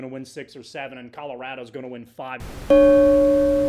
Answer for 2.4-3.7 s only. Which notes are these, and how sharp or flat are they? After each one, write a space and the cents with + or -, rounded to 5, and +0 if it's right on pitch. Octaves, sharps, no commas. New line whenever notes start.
D4 +10 C#5 +0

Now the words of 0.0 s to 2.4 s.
to win six or seven, and Colorado is going to win five,